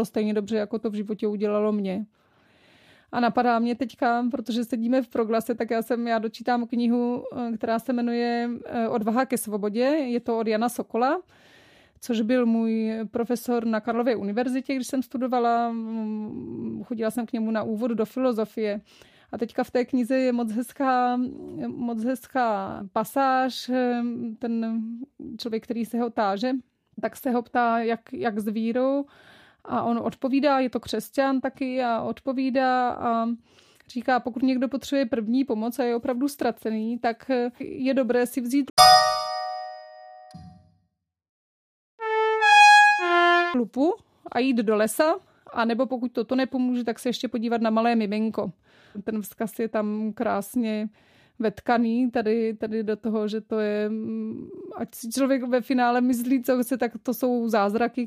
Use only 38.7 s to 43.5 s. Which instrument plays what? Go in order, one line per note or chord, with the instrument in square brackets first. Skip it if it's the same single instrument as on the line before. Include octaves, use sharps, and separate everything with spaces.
[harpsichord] D#5 F#5 A#5 D6 D#6
[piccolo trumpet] A4
G#5
F4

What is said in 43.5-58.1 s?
lupu a jít do lesa, a nebo pokud toto nepomůže, tak se ještě podívat na malé miminko. Ten vzkaz je tam krásně vetkaný tady, tady do toho, že to je, mm, ať si člověk ve finále myslí, co chce, tak to jsou zázraky,